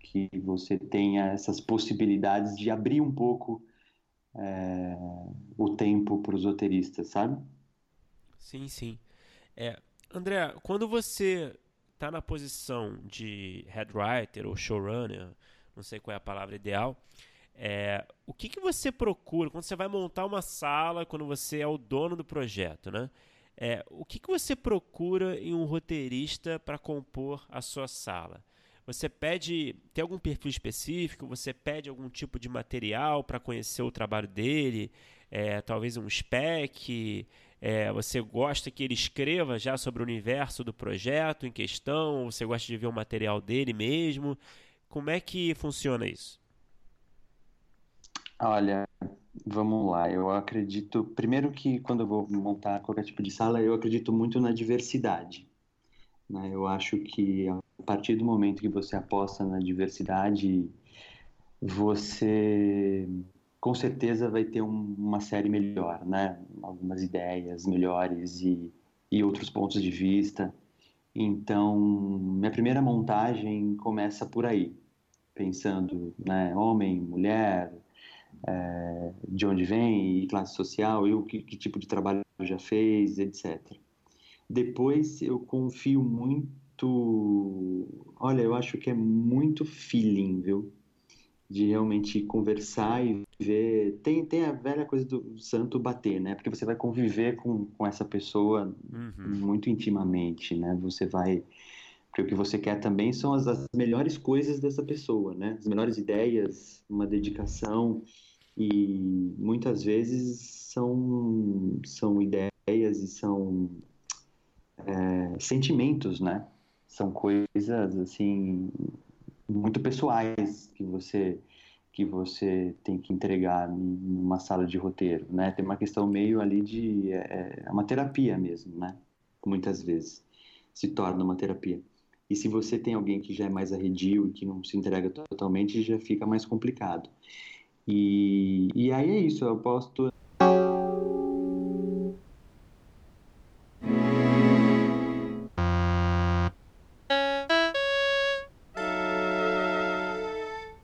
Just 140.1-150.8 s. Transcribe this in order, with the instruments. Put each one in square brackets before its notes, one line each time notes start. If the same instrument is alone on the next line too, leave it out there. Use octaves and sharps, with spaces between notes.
[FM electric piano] F#3 C#4 G4 G#4
[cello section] B2 A3 C4 C#4 E4 G#4
[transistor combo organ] F2
[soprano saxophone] C#4
E4
C#5
[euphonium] F#3 [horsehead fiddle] D#4 E5 [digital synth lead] A4 [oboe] F5